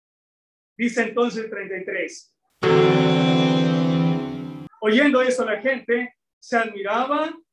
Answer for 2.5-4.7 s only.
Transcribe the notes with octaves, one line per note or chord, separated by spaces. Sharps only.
E2 D3 F#3 C4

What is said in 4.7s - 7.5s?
Oyendo eso la gente se admiraba